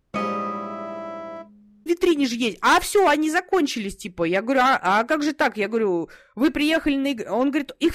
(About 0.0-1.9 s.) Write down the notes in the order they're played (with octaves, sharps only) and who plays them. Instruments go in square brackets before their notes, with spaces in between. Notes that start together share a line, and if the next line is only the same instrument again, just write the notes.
[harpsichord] A#1 G#2 G3 [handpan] G#3 [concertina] E4 E5 [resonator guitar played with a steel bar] C#5 D#5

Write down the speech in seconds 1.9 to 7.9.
витрине же есть. А все, они закончились, типа. Я говорю, а, а как же так? Я говорю, вы приехали на игру. Он говорит, их